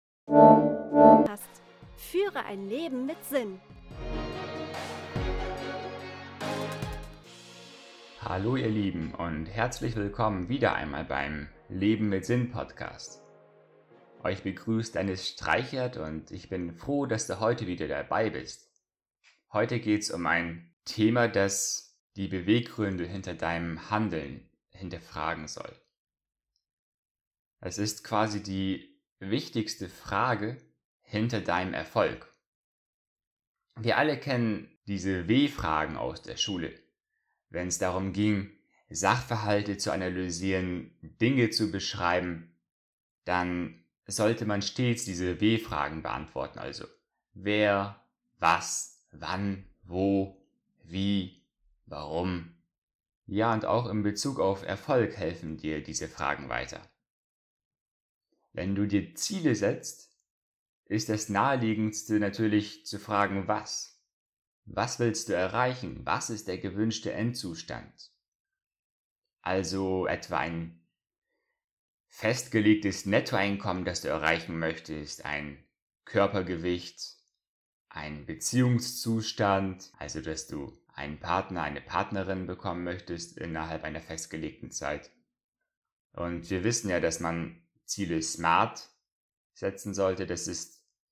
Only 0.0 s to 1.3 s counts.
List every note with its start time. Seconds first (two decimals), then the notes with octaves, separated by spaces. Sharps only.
0.30 D#2 D#3 A3 D4
0.92 D#2 D#3 A3 D4